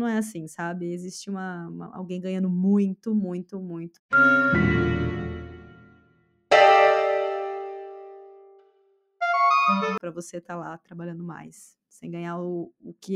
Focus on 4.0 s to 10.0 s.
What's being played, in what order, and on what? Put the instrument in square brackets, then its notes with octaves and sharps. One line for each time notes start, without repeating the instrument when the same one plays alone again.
[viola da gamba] C#3 C4 C#5 [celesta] F6
[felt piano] E1 F4 B6 [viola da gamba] A#2 D3 F#4
[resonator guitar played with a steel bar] G4 A4 D5 D#5 F5 G5
[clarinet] F5
C#6
D#6
G3
A4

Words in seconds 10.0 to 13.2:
para você estar tá lá trabalhando mais, sem ganhar o, o que